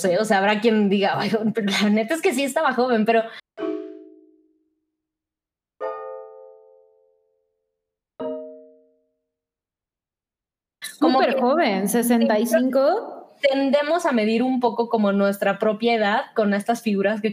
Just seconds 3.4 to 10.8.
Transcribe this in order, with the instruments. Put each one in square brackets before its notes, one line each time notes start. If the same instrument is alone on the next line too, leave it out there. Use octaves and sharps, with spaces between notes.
[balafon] D#4 E4 F#4 G#4 E5
[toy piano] A4 C5 E5 G5 A5
[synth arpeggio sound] C4 A#4 D#5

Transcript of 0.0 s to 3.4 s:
sé, o sea, habrá quien diga, pero la neta es que sí estaba joven, pero